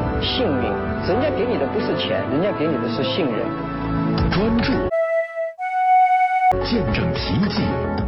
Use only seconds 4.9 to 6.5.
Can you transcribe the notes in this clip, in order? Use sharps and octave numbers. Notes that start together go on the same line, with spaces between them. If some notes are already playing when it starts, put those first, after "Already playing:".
Already playing: E5
F#5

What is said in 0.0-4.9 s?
幸运，人家给你的不是钱，人家给你的是信任。专注